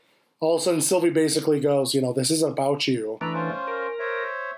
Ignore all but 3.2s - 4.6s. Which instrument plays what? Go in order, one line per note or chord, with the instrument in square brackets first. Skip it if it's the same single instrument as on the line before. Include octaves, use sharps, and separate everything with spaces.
[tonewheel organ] E3 A3 D4 [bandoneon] B4 E5 A#5
[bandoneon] C#4 F4 C5
[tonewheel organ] A#4
[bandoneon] C5 C#5 E5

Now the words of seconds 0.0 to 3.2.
all of a sudden Sylvie basically goes, you know, this isn't about you.